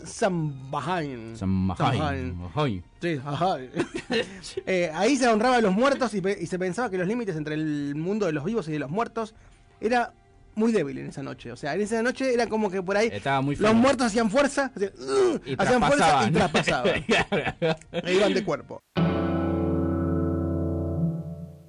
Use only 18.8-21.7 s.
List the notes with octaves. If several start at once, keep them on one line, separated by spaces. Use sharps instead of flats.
F2 D3 E3 F#3